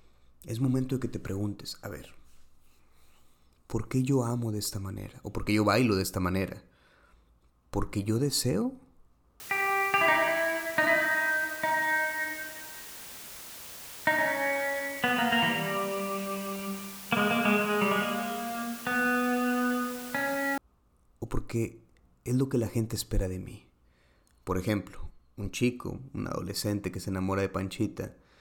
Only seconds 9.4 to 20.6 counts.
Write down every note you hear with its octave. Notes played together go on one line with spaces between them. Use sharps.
G4
G4
E4
D#4
E4
D#4
E4
D#4
D#4
D#4
C#4
B3
A#3
A#3
E3
G3
A#3
G#3
A#3
G#3
G#3
G3
G#3
A#3
B3
C#4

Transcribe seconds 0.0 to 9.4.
es momento de que te preguntes, a ver, ¿por qué yo amo de esta manera? ¿O por qué yo bailo de esta manera? ¿Porque yo deseo?